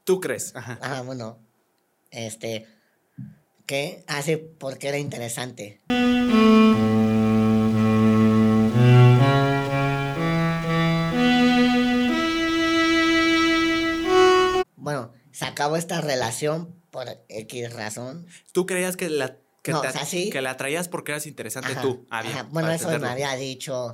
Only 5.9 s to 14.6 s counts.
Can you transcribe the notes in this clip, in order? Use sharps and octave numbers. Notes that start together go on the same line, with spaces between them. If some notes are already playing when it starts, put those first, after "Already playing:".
Already playing: B3
A3
A2
A2
B2
C#3
C#3
E3
E3
B3
E4
F#4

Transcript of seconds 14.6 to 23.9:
Bueno, se acabó esta relación por X razón. ¿Tú creías que la que, que la traías porque eras interesante tú. Ah, bueno, eso me había dicho.